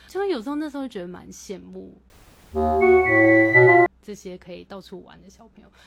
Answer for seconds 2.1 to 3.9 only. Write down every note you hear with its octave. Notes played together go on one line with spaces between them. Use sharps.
D#2
F#4 C#7
A2 B6
B2
F4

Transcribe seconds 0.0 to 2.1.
所以有时候那时候觉得蛮羡慕